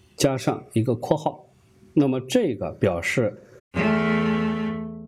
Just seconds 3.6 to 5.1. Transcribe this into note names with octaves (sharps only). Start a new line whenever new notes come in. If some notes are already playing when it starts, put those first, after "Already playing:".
E2 A3